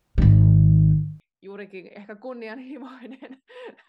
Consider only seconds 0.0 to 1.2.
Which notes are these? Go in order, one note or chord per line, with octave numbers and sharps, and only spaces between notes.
G#1 D#3